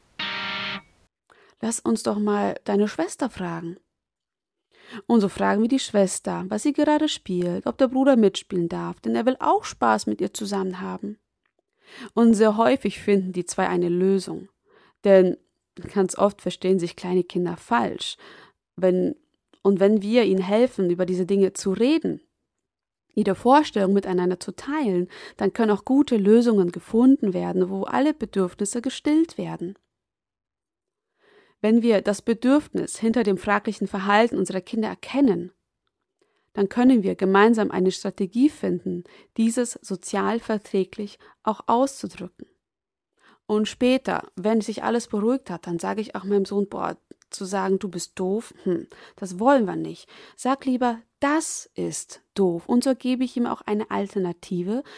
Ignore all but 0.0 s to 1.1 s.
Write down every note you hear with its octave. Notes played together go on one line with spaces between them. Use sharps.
G3 D#4